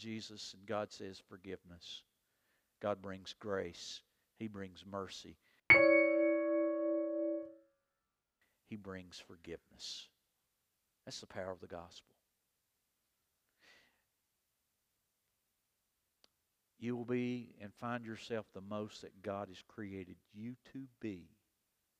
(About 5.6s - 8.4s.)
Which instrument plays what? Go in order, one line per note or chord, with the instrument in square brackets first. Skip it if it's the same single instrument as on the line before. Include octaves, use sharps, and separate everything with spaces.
[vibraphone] E4 D5 [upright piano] C#5 C#7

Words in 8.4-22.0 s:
He brings forgiveness. That's the power of the gospel. You will be and find yourself the most that God has created you to be